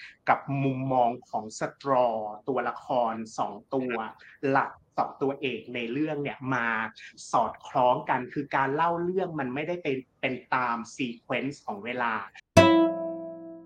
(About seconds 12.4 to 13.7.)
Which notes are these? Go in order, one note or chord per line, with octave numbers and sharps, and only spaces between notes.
E4